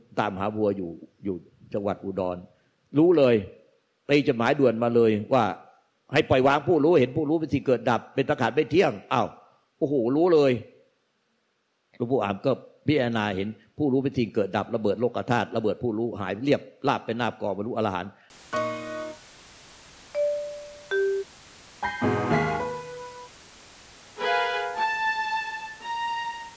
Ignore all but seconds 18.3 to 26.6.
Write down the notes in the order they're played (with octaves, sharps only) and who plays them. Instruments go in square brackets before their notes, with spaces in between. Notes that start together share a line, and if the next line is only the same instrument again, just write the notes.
[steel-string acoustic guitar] A#2 D#4 [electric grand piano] D#5 C#6 F#6
[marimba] D5
G4
[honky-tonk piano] G#5 B5 G6 A#6 C7
E2 G#2 B2 G#3
D#2 G#3 F5 G#5 B6
B4
[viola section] G#4 A#4 B4 F5 G#5
A5
A#5